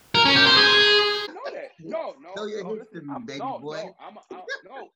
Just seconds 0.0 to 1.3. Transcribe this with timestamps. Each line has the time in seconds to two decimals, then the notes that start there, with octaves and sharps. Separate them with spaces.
0.15 A#4
0.25 C#4
0.36 G4
0.46 C5
0.57 G#4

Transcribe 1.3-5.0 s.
know that. No, no, no, no, listen, me, baby no, boy. No, I'm a, I, no,